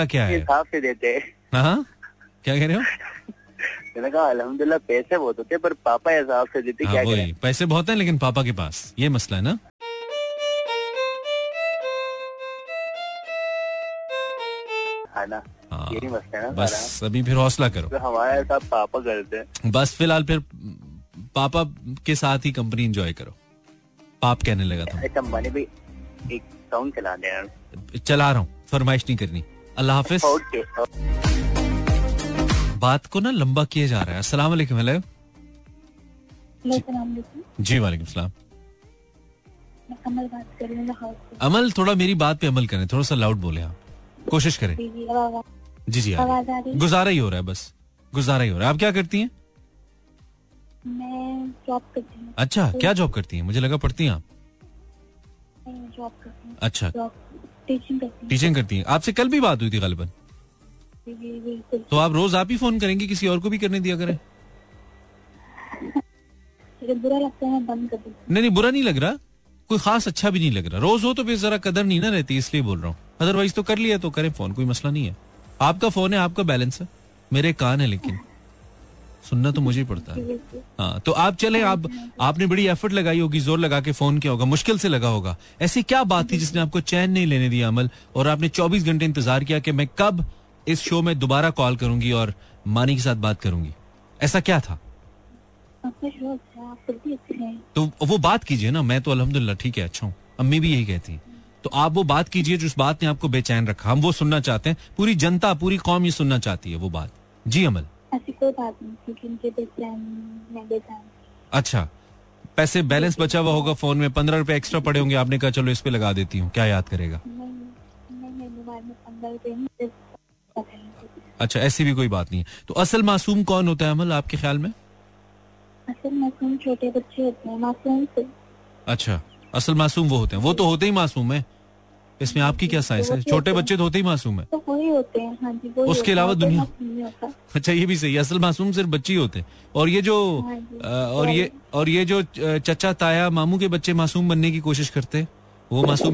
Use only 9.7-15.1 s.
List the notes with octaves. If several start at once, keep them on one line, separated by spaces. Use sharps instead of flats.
A#4
D5
D5
A#4
C5
D5
E5
C5
C5
E5
F5
E5
C5
A#4
A4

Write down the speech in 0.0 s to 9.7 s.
क्या है। हिसाब से देते हैं। हाँ हाँ? क्या कह रहे हो? मैंने कहा अल्हम्दुलिल्लाह पैसे बहुत होते हैं, पर पापा हिसाब से देते हाँ क्या वही। करें? पैसे बहुत हैं लेकिन पापा के पास। ये मसला है ना?